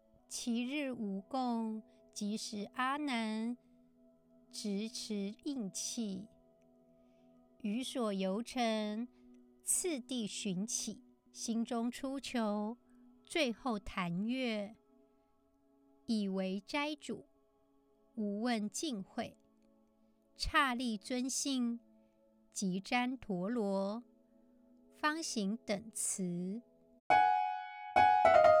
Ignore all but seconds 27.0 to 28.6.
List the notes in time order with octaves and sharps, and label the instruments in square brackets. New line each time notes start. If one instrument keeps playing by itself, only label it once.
[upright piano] F#5 G#5
F#5 G#5
E5 F#5
D#5 F5
D#5 F5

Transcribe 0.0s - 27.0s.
其日无供，即使阿难执持应器，于所游城，次第寻起，心中初求，最后弹阅，以为斋主，无问尽会。刹利尊幸，毘旃陀罗，方行等词，